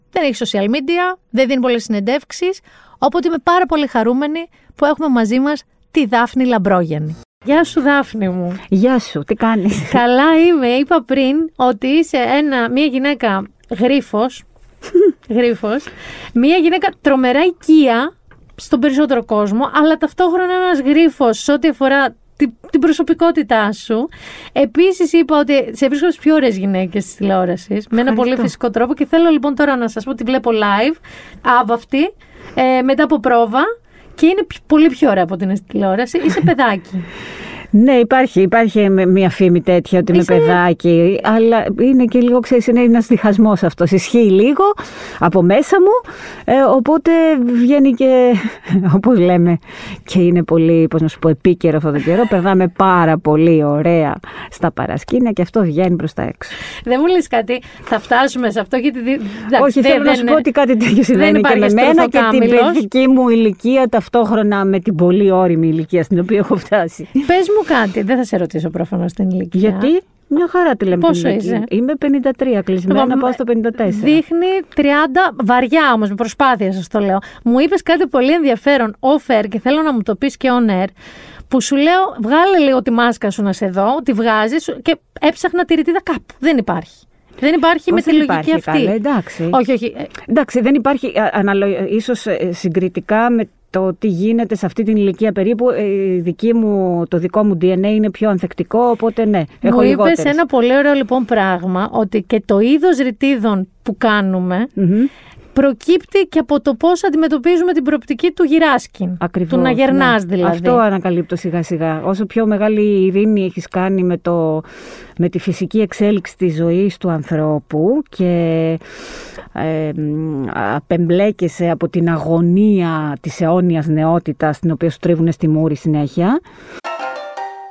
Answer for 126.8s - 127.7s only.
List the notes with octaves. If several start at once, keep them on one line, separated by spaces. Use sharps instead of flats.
F4 E5 A#5
C3 F4 G4
D5
G4 A#5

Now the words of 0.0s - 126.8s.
Δεν έχει social media, δεν δίνει πολλές συνεντεύξεις. Οπότε είμαι πάρα πολύ χαρούμενη που έχουμε μαζί μας τη Δάφνη Λαμπρόγιανη. Γεια σου Δάφνη μου. Γεια σου, τι κάνεις; Καλά είμαι. Είπα πριν ότι είσαι ένα, μια γυναίκα γρίφος, γρίφος, μια γυναίκα τρομερά οικία στον περισσότερο κόσμο, αλλά ταυτόχρονα ένας γρίφος σε ό,τι αφορά την, την προσωπικότητά σου. Επίσης, είπα ότι σε βρίσκω τι πιο ωραίες γυναίκες της τηλεόρασης. Με ένα πολύ φυσικό τρόπο. Και θέλω λοιπόν τώρα να σας πω ότι βλέπω live, άβαυτη, ε, μετά από πρόβα. Και είναι π- πολύ πιο ωραία από την στη τηλεόραση. Είσαι παιδάκι. Ναι, υπάρχει, υπάρχει με- μια φήμη τέτοια ότι είμαι Είσαι- παιδάκι, αλλά είναι και λίγο, ξέρεις, είναι ένας διχασμός αυτός. Ισχύει λίγο από μέσα μου, ε, οπότε βγαίνει και, όπως λέμε, και είναι πολύ, πώς να σου πω, επίκαιρο αυτό το καιρό. Περνάμε πάρα πολύ ωραία στα παρασκήνια και αυτό βγαίνει προς τα έξω. δεν μου λες κάτι, θα φτάσουμε σε αυτό γιατί. δι- εντάξει, Όχι, δεν- θέλω να δεν σου είναι- πω ότι κάτι τέτοιο δεν συμβαίνει και υπάρχει με μένα και την στροφοκάμιλος. παιδική μου ηλικία ταυτόχρονα με την πολύ όρημη ηλικία στην οποία έχω φτάσει. Πες μου κάτι, δεν θα σε ρωτήσω προφανώς την ηλικία. Γιατί; Μια χαρά τη λέμε Πόσο την ηλικία. είσαι; Είμαι 53, κλεισμένα Λοιπόν, πάω στο 54. Δείχνει 30, βαριά όμως, με προσπάθεια σας το λέω. Μου είπες κάτι πολύ ενδιαφέρον off air και θέλω να μου το πεις και on air. Που σου λέω, βγάλε λίγο τη μάσκα σου να σε δω, τη βγάζεις και έψαχνα τη ρητίδα κάπου. Δεν υπάρχει. Δεν υπάρχει Πώς με τη δεν λογική υπάρχει, αυτή. καλέ, εντάξει. Όχι, όχι. ε, Εντάξει, δεν υπάρχει, α, αναλο... ίσως ε, συγκριτικά με το τι γίνεται σε αυτή την ηλικία περίπου, ε, η δική μου, το δικό μου DNA είναι πιο ανθεκτικό, οπότε ναι, έχω Μου είπες λιγότερες. ένα πολύ ωραίο λοιπόν πράγμα, ότι και το είδος ρητίδων που κάνουμε Μμμ. Προκύπτει και από το πώς αντιμετωπίζουμε την προοπτική του γυράσκιν. Ακριβώς, Του να γερνάς ναι. δηλαδή. Αυτό ανακαλύπτω σιγά σιγά. Όσο πιο μεγάλη ειρήνη έχεις κάνει με, το, με τη φυσική εξέλιξη της ζωής του ανθρώπου και ε, μ, απεμπλέκεσαι από την αγωνία της αιώνιας νεότητας την οποία σου τρίβουν στη μούρη συνέχεια